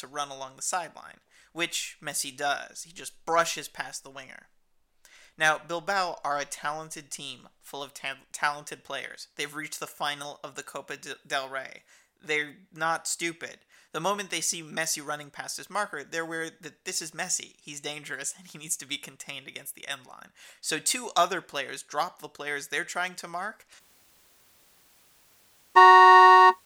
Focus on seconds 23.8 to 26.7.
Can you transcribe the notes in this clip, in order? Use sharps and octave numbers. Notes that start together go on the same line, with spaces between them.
F#4 A#5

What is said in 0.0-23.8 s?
run along the sideline, which Messi does. He just brushes past the winger. Now, Bilbao are a talented team full of ta- talented players. They've reached the final of the Copa del Rey. They're not stupid. The moment they see Messi running past his marker, they're aware that this is Messi. He's dangerous and he needs to be contained against the end line. So two other players drop the players they're trying to mark